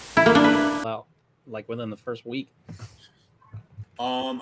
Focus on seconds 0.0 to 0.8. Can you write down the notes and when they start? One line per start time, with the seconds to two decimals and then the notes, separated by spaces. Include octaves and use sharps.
0.17 E4
0.26 A#3
0.35 D4
0.44 B4